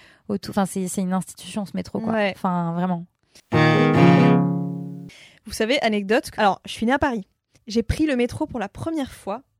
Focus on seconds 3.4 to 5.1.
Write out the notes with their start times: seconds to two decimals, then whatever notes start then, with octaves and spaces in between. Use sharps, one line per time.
3.53 A#2 D#3
3.74 G#3 B3
3.94 A#2 C#3 F3
4.15 G#3 B3